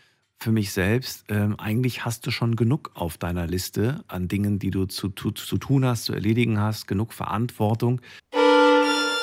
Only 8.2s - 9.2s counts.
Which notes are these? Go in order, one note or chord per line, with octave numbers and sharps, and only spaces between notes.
D4 A#4 B4
F6 A6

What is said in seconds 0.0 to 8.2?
für mich selbst, ähm, eigentlich hast du schon genug auf deiner Liste an Dingen, die du zu, zu, zu tun hast, zu erledigen hast, genug Verantwortung.